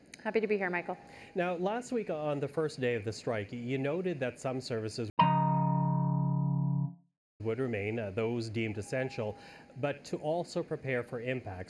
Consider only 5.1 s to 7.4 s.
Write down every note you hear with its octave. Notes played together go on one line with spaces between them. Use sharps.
C#3 F3 D#5 A#5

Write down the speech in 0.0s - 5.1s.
Happy to be here, Michael. Now, last week on the first day of the strike, you noted that some services